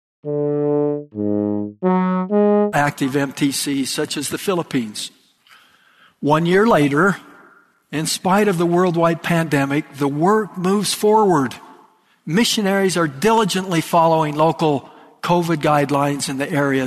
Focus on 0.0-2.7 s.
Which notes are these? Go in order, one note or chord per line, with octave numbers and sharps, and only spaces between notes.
D3
G#2
F#3
G#3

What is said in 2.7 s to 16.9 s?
active MTCs, such as the Philippines. One year later, in spite of the worldwide pandemic, the work moves forward. Missionaries are diligently following local COVID guidelines in the area